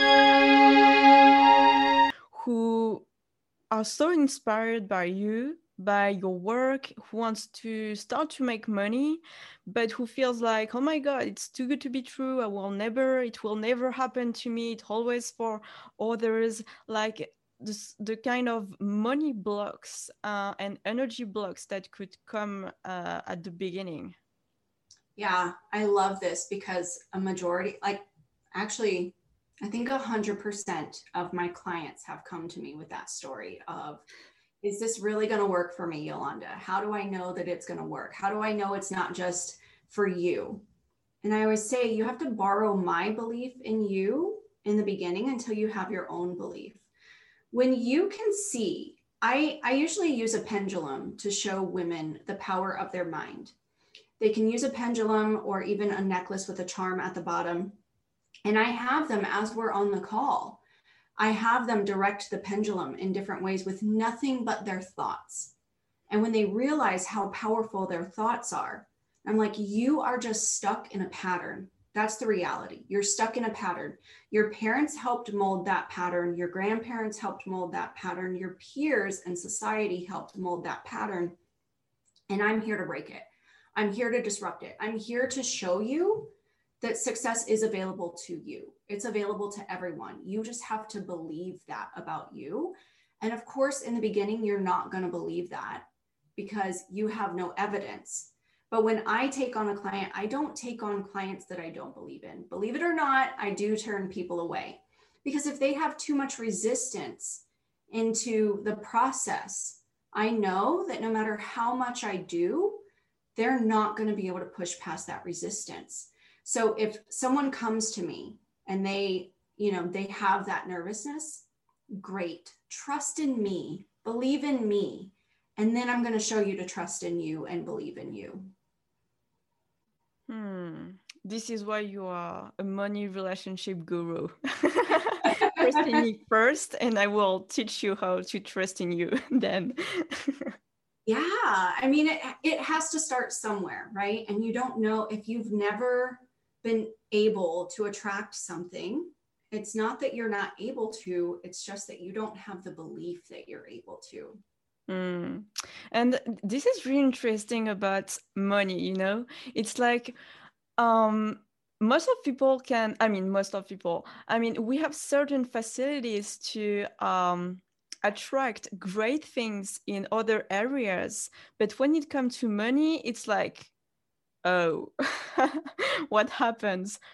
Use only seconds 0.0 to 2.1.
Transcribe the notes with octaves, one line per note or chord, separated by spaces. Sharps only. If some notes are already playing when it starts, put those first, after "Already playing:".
Already playing: C#4 G#4 G#6
G#5
A#5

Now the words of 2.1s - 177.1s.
who are so inspired by you by your work, who wants to start to make money, but who feels like, oh my God, it's too good to be true. I will never, it will never happen to me. It's always for others. Like this, the kind of money blocks uh, and energy blocks that could come uh, at the beginning. Yeah, I love this because a majority, like actually, I think a hundred percent of my clients have come to me with that story of is this really going to work for me, Yolanda? How do I know that it's going to work? How do I know it's not just for you? And I always say you have to borrow my belief in you in the beginning until you have your own belief. When you can see, I, I usually use a pendulum to show women the power of their mind. They can use a pendulum or even a necklace with a charm at the bottom. And I have them as we're on the call I have them direct the pendulum in different ways with nothing but their thoughts. And when they realize how powerful their thoughts are, I'm like, you are just stuck in a pattern. That's the reality. You're stuck in a pattern. Your parents helped mold that pattern. Your grandparents helped mold that pattern. Your peers and society helped mold that pattern. And I'm here to break it. I'm here to disrupt it. I'm here to show you that success is available to you. It's available to everyone. You just have to believe that about you. And of course, in the beginning, you're not going to believe that because you have no evidence. But when I take on a client, I don't take on clients that I don't believe in. Believe it or not, I do turn people away because if they have too much resistance into the process, I know that no matter how much I do, they're not going to be able to push past that resistance. So if someone comes to me and they, you know, they have that nervousness, great. Trust in me, believe in me. And then I'm going to show you to trust in you and believe in you. Hmm. This is why you are a money relationship guru. trust in me first, and I will teach you how to trust in you then. yeah. I mean, it, it has to start somewhere, right? And you don't know if you've never been able to attract something, it's not that you're not able to, it's just that you don't have the belief that you're able to. Mm. And this is really interesting about money, you know? It's like um most of people can i mean most of people i mean we have certain facilities to um, attract great things in other areas but when it comes to money it's like oh what happens?